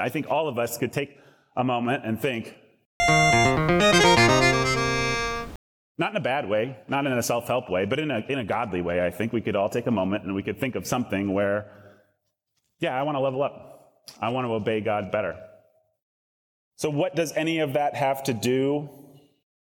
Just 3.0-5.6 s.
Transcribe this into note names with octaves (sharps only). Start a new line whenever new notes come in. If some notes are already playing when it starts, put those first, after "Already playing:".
Already playing: F5
D#3
A#2
C3
D#3
F3
G#3 D#5
F3 C5
G#4
F3 A#4
A#2 F4
C3 D#4
F4
A#3
C4
A#3